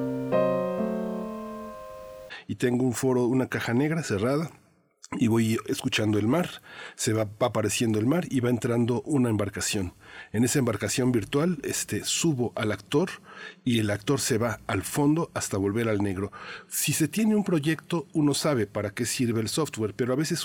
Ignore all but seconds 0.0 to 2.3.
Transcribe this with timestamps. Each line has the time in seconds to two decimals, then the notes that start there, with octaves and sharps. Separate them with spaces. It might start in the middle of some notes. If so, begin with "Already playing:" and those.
Already playing: C3 A#4 D5
0.32 F#3 C5 D#5
0.78 A3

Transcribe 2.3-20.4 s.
y tengo un foro, una caja negra cerrada, y voy escuchando el mar, se va, apareciendo el mar y va entrando una embarcación. En esa embarcación virtual, este, subo al actor y el actor se va al fondo hasta volver al negro. Si se tiene un proyecto, uno sabe para qué sirve el software, pero a veces